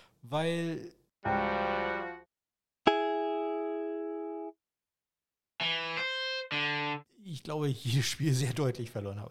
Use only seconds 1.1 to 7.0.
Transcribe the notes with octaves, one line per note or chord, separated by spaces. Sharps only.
C#2 F3 G3 F#4 G5
E4 G#4
E3
C5
D3